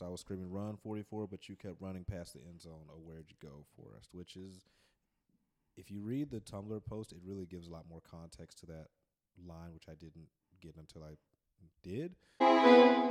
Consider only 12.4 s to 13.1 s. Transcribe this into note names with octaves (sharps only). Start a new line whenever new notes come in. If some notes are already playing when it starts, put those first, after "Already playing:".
Already playing: C4 E4 G#4
B3 B4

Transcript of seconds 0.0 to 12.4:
I was screaming, "Run, 44!" But you kept running past the end zone. Oh, where'd you go, Forrest? Which is, if you read the Tumblr post, it really gives a lot more context to that line, which I didn't get until I did.